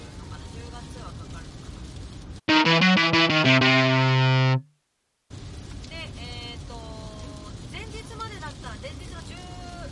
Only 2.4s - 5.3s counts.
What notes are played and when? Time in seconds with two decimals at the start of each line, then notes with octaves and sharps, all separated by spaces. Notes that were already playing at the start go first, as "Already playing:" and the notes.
2.49 D#3
2.66 E3
2.82 F#3
2.97 E3
3.14 E3
3.30 D#3
3.45 C3
3.61 C3